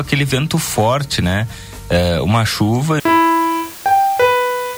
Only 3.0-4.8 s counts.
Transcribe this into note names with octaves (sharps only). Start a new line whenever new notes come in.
E4
G5
B4